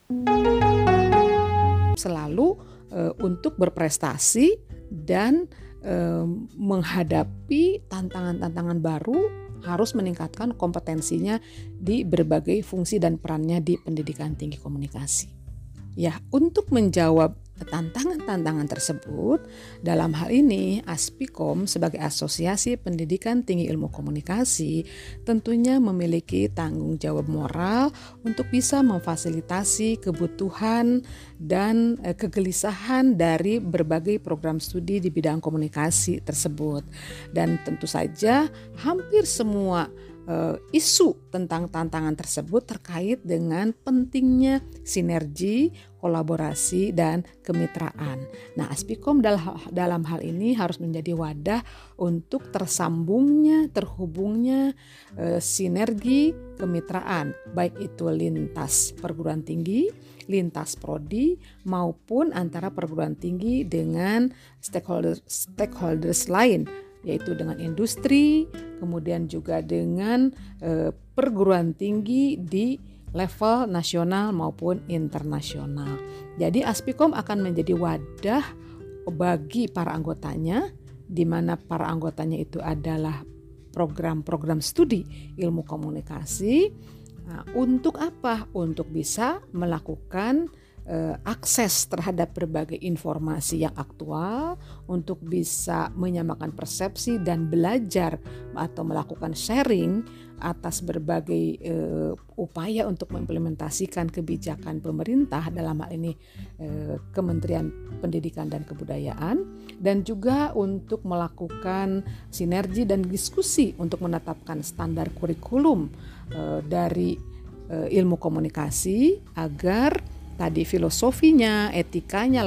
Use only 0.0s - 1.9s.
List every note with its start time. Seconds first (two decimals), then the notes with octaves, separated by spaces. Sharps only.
0.10 B3
0.27 G#4
0.36 A#1
0.45 A#4
0.60 G#2 G#4
0.86 F#3 F#4
1.12 G#3 G#4
1.38 F#2
1.62 F#2